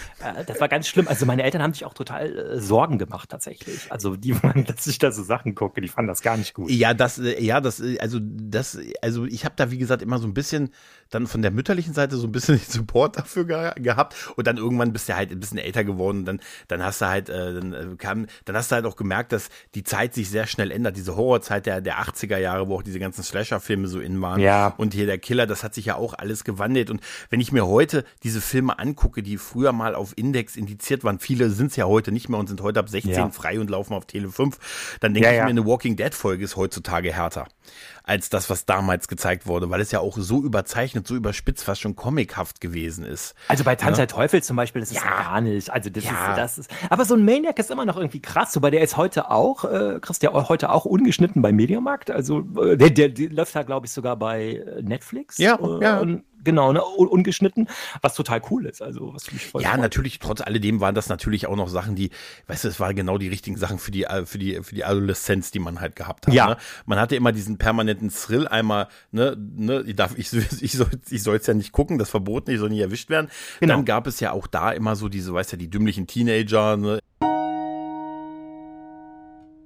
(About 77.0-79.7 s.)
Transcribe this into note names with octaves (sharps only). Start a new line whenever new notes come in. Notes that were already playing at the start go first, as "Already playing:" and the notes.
D#4 F#5 A#5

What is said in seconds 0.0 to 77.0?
äh, das war ganz schlimm. Also meine Eltern haben sich auch total äh, Sorgen gemacht tatsächlich. Also die, dass ich da so Sachen gucke, die fanden das gar nicht gut. Ja, das, äh, ja, das, äh, also das, also ich habe da wie gesagt immer so ein bisschen dann von der mütterlichen Seite so ein bisschen den Support dafür ge gehabt und dann irgendwann bist du halt ein bisschen älter geworden, dann, dann hast du halt, äh, dann äh, kam, dann hast du halt auch gemerkt, dass die Zeit sich sehr schnell ändert, diese Horrorzeit der, der 80er Jahre, wo auch diese ganzen Slasher-Filme so in waren Ja. und hier der Killer, das hat sich ja auch alles gewandelt und wenn ich mir heute diese Filme angucke, die früher mal auf Index indiziert waren, viele sind es ja heute nicht mehr und sind heute ab 16 Ja. frei und laufen auf Tele 5, dann denke Ja, ich mir, eine Walking Dead Folge ist heutzutage härter als das, was damals gezeigt wurde, weil es ja auch so überzeichnet, so überspitzt, fast schon comichaft gewesen ist. Also bei Tanz der Teufel zum Beispiel, das ist ja, gar nicht. Also das ist, das ist. Aber so ein Maniac ist immer noch irgendwie krass. So, bei der ist heute auch, äh, kriegst ja heute auch ungeschnitten bei Mediamarkt. Also äh, der, der, der läuft da, glaube ich, sogar bei Netflix. Ja, äh, ja. Und, genau, ne, un- ungeschnitten, was total cool ist. Also was mich voll Ja, freut. natürlich, trotz alledem waren das natürlich auch noch Sachen, die, weißt du, es waren genau die richtigen Sachen für die, äh, für die, für die Adoleszenz, die man halt gehabt hat. Ja. Ne? Man hatte immer diesen permanenten Thrill einmal, ne, ne, ich darf, ich, ich soll, ich soll's ja nicht gucken, das verboten, ich soll nicht erwischt werden. Genau. Dann gab es ja auch da immer so diese, weißt du, die dümmlichen Teenager, ne,